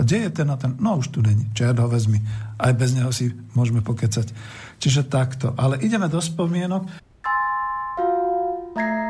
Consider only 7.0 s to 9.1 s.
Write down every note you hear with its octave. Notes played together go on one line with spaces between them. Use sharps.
G#5 C6 E6 A6
F4 F#4 F5
A3 E5 A#5 G#6 A#6 C7